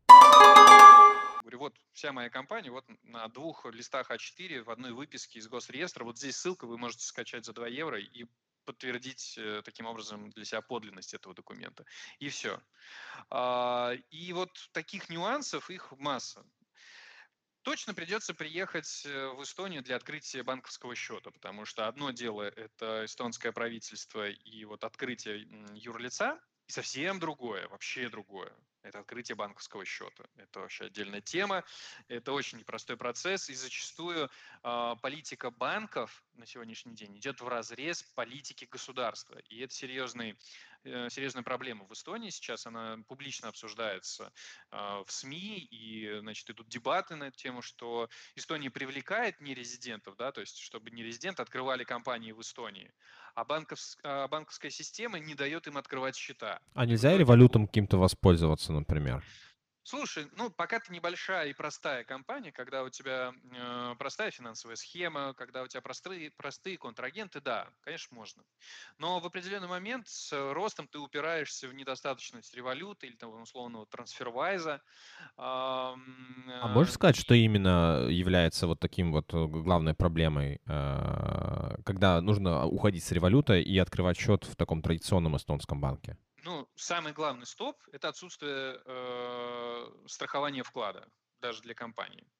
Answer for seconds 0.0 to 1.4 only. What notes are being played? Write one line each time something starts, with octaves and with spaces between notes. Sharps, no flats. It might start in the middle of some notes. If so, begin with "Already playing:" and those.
D5 B5
D5 D6
D#6
G#4 D6
G#4 D#6
D6
G#4
D6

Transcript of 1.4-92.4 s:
Говорю, вот вся моя компания, вот на двух листах А4 в одной выписке из госреестра, вот здесь ссылка, вы можете скачать за 2 евро и подтвердить э, таким образом для себя подлинность этого документа. И все. А, и вот таких нюансов, их масса. Точно придется приехать э, в Эстонию для открытия банковского счета, потому что одно дело– это эстонское правительство и вот открытие юрлица, и совсем другое, вообще другое. Это открытие банковского счета. Это вообще отдельная тема. Это очень непростой процесс. И зачастую э, политика банков на сегодняшний день идет в разрез политики государства. И это серьезный, э, серьезная проблема в Эстонии сейчас. Она публично обсуждается э, в СМИ. И значит, идут дебаты на тему, что Эстония привлекает нерезидентов, да, то есть чтобы нерезиденты открывали компании в Эстонии а, банковск, а банковская система не дает им открывать счета. А нельзя ли валютам каким-то воспользоваться, например? Слушай, ну пока ты небольшая и простая компания, когда у тебя э, простая финансовая схема, когда у тебя простые, простые контрагенты, да, конечно, можно. Но в определенный момент с ростом ты упираешься в недостаточность революты или того условного трансфервайза. Э, а можешь сказать, что именно является вот таким вот э, главной проблемой, э, когда нужно уходить с революта и открывать счет в таком традиционном эстонском банке? Ну, самый главный стоп– это отсутствие э, страхования вклада даже для компании.